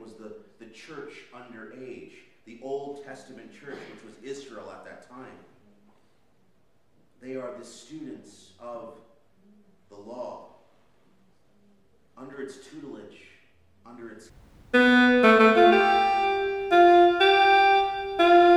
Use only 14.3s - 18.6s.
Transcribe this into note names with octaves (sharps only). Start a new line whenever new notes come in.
B3
A3
A3
F4
G4
F4
G4
F4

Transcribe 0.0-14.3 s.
was the, the church under age, the Old Testament church, which was Israel at that time. They are the students of the law, under its tutelage, under its